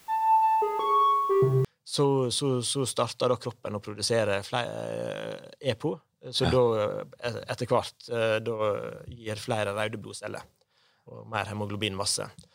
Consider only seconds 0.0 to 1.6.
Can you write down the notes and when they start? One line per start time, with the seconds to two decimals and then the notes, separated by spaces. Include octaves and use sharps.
0.08 A5
0.42 A5
0.62 G#4
0.79 C#6
1.29 G4
1.42 C3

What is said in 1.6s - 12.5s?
så, så, så starter da kroppen å produsere flere eh, EPO. Så ja. da, etter hvert, eh, da gir flere røde blodceller og mer hemoglobinmasse.